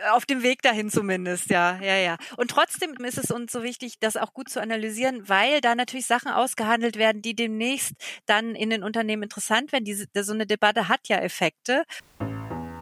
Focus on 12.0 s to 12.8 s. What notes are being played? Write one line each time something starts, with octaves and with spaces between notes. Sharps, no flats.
A1
E2